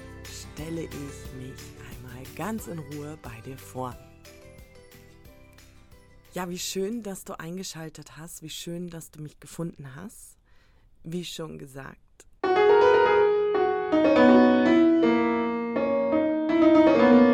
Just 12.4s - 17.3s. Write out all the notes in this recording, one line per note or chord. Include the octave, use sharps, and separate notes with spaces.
F#4
G#4
A#4
B4
A#4
G#4
F#4
D#4
C#4
B3
F#4
E4
A#3
C#4
D#4
E4
D#4
D#4
C#4
A#3
B3
A#3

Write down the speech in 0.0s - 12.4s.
stelle ich mich einmal ganz in Ruhe bei dir vor. Ja, wie schön, dass du eingeschaltet hast, wie schön, dass du mich gefunden hast. Wie schon gesagt,